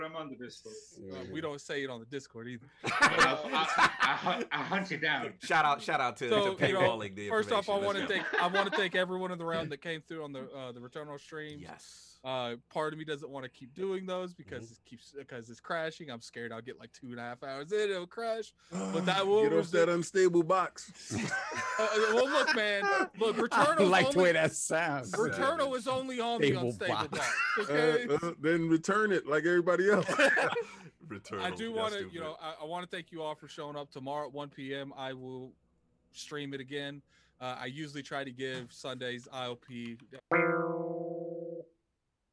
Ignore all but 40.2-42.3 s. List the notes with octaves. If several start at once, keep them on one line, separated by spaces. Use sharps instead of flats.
E3 F3